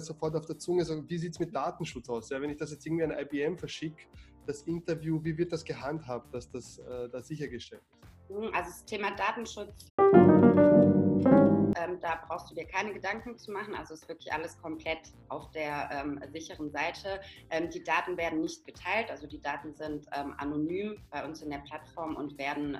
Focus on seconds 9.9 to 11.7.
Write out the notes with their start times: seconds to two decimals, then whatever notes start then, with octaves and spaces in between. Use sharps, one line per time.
9.98 G4
10.13 G#1 G2 D3 F#3 A#3 F4
10.28 D#4
10.43 A#3
10.57 D4
10.72 G#1 G2 D3 F#3 A#3
11.26 C4
11.31 G#1 G#2 E3 G3 C#4